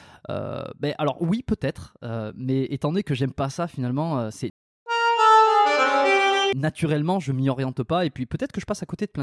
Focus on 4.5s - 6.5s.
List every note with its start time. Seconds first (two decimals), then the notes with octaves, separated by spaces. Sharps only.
4.89 A#4
5.18 A4
5.46 G#4
5.65 D4
5.78 C4
5.84 C#4
6.03 G4
6.17 G4
6.31 G4